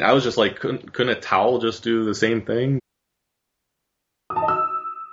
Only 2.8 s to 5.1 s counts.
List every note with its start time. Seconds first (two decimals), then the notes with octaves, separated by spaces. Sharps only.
4.30 D#6
4.36 A5
4.42 D#5
4.48 E6